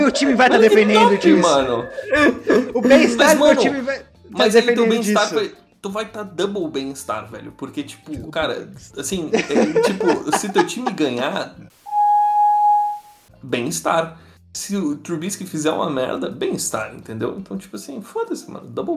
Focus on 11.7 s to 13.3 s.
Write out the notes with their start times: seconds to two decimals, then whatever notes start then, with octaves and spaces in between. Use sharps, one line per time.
11.88 G#5